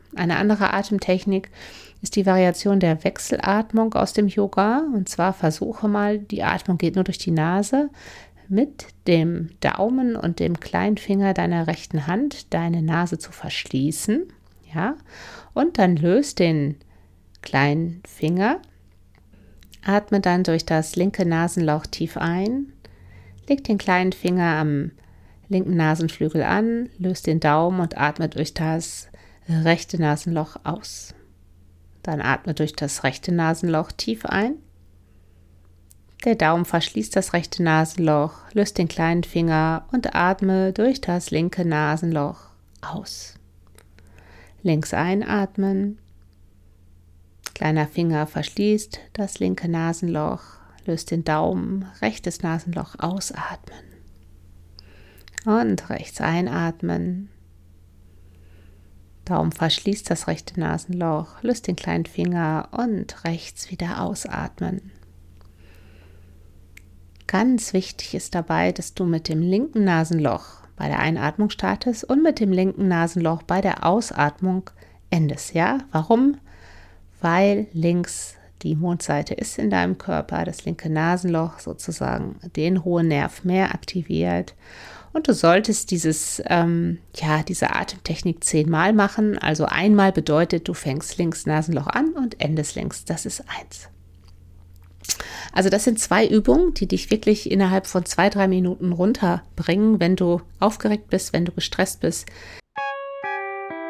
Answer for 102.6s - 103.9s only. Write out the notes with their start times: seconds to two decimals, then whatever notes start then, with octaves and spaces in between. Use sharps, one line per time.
102.77 C#5 G#5
103.24 G4 G#5
103.70 E4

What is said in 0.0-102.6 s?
Eine andere Atemtechnik ist die Variation der Wechselatmung aus dem Yoga. Und zwar versuche mal, die Atmung geht nur durch die Nase, mit dem Daumen und dem kleinen Finger deiner rechten Hand deine Nase zu verschließen. Ja, und dann löst den kleinen Finger. Atme dann durch das linke Nasenloch tief ein. Leg den kleinen Finger am linken Nasenflügel an, löst den Daumen und atme durch das rechte Nasenloch aus. Dann atme durch das rechte Nasenloch tief ein. Der Daumen verschließt das rechte Nasenloch, löst den kleinen Finger und atme durch das linke Nasenloch aus. Links einatmen. Kleiner Finger verschließt das linke Nasenloch, löst den Daumen, rechtes Nasenloch ausatmen. Und rechts einatmen. Daumen verschließt das rechte Nasenloch, löst den kleinen Finger und rechts wieder ausatmen. Ganz wichtig ist dabei, dass du mit dem linken Nasenloch bei der Einatmung startest und mit dem linken Nasenloch bei der Ausatmung endest. Ja, warum? Weil links die Mondseite ist in deinem Körper, das linke Nasenloch sozusagen den hohen Nerv mehr aktiviert und du solltest dieses, ähm, ja, diese Atemtechnik zehnmal machen. Also einmal bedeutet, du fängst links Nasenloch an und endest links. Das ist eins. Also das sind zwei Übungen, die dich wirklich innerhalb von zwei, drei Minuten runterbringen, wenn du aufgeregt bist, wenn du gestresst bist,